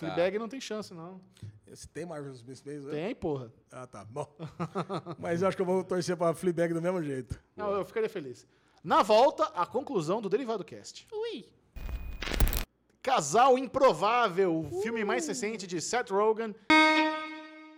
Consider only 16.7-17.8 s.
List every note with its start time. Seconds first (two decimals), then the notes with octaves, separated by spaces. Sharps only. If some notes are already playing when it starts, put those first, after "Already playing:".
Already playing: D#4